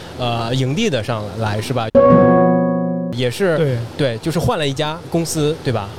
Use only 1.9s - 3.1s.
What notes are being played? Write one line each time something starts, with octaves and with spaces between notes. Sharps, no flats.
B3 C#5
F3 B3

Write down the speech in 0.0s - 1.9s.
呃营地的上来，是吧？